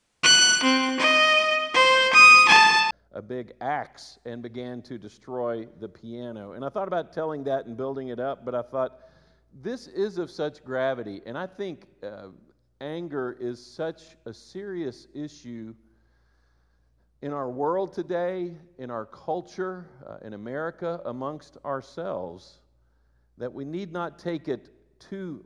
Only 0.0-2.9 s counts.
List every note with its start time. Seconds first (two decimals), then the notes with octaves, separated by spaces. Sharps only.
0.23 F#6
0.63 C4
0.99 D#5
1.74 C5
2.13 D#6
2.49 A5